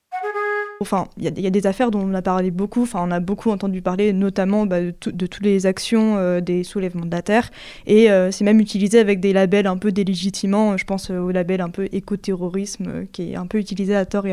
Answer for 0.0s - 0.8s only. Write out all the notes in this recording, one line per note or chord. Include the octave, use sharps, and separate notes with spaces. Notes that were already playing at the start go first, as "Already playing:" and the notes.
F#5
G#4
G#4